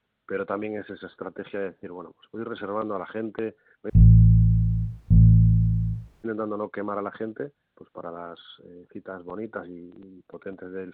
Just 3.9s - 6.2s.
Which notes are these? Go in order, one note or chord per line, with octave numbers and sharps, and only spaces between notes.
A1
A1